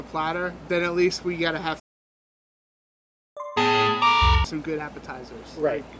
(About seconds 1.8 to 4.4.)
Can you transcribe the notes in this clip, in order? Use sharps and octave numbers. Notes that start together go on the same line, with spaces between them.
D5 C6
A2 B3 G#4
A4 A#5 D6
C2 F2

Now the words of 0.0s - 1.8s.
platter, then at least we gotta have